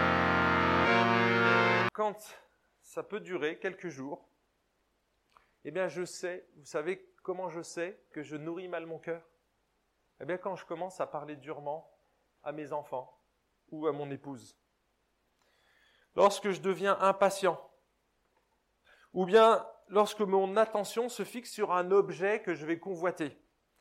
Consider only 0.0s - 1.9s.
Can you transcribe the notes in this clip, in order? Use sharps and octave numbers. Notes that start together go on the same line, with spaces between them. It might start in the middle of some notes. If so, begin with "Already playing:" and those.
Already playing: F2 C3 F3 A#3 D#4
A#2 F#3 A#3 F4 A#4 C#5
A4 C5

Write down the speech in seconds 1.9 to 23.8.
Quand ça peut durer quelques jours, eh bien, je sais, vous savez comment je sais que je nourris mal mon cœur? Eh bien, quand je commence à parler durement à mes enfants, ou à mon épouse. Lorsque je deviens impatient, ou bien lorsque mon attention se fixe sur un objet que je vais convoiter,